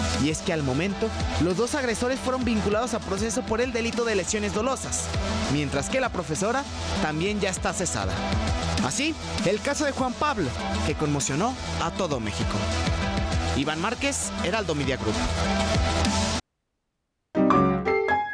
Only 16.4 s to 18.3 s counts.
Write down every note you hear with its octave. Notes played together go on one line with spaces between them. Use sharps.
C3 G3 D#4
C#2 F#3 D6
G4 A4 C7
G#5 G#6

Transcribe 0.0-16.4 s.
y es que al momento los dos agresores fueron vinculados a proceso por el delito de lesiones dolosas, mientras que la profesora también ya está cesada. Así, el caso de Juan Pablo, que conmocionó a todo México. Iván Márquez, Heraldo Media Group.